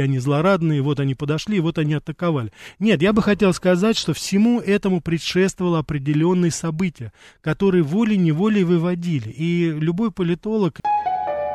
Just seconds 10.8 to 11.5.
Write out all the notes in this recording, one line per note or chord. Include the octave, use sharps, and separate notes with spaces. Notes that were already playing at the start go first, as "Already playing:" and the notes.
G#5
F#5
D5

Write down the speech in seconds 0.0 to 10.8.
они злорадные, вот они подошли, вот они атаковали. Нет, я бы хотел сказать, что всему этому предшествовало определенные события, которые волей-неволей выводили. И любой политолог